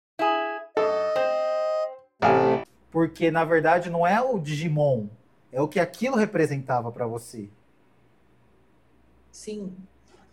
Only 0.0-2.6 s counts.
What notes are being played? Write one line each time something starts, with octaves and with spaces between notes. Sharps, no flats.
E4 G#4
F#2 A4 D#5
C4 C5
A1 C3 A3 E4 F5 G#5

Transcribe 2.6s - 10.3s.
Porque na verdade não é o Digimon, é o que aquilo representava para você. Sim.